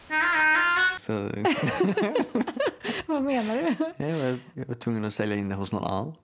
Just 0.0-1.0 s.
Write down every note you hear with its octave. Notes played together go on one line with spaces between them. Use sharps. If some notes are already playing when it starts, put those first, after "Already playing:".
D#4
F4
D#4
F4
F#4